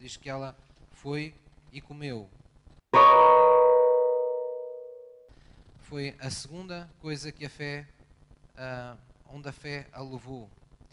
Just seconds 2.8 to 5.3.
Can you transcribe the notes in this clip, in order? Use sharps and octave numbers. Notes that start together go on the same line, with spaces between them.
A#4 B4 C#5 D#5 A#5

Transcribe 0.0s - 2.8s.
Diz que ela foi e comeu.